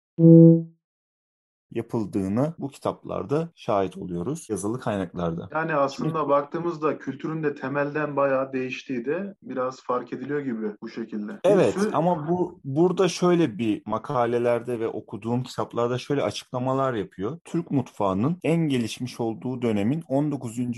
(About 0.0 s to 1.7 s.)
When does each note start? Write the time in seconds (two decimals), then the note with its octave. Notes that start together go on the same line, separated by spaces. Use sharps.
0.19 E3